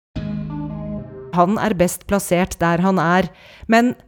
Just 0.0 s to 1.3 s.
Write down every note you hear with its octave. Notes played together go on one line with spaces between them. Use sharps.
G#1 D#2 G#2 G#3
D4
G#3
C3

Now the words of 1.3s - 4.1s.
han er best plassert der han er, men